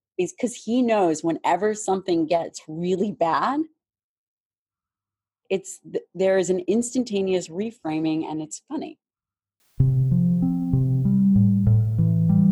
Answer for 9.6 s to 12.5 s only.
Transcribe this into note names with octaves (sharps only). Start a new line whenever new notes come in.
C3
F3
C4
C3
G3
A2
A2
E3
G3